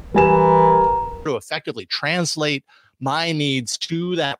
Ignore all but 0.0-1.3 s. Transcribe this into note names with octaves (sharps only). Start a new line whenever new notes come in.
E3 G3 A#4 G#5 E7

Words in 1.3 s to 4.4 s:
to effectively translate my needs to that